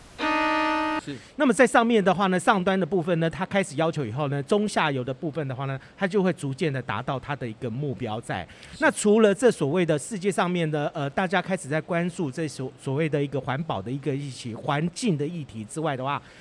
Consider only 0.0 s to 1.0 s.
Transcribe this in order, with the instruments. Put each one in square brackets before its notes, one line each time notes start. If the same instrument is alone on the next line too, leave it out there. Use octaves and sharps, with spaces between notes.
[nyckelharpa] D4 D#4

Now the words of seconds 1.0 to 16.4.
是。那么在上面的话呢，上端的部分呢，他开始要求以后呢，中下游的部分的话呢，它就会逐渐的达到它的一个目标在。那除了这所谓的世界上面的呃，大家开始在关注这所所谓的一个环保的一个议题环境的议题之外的话，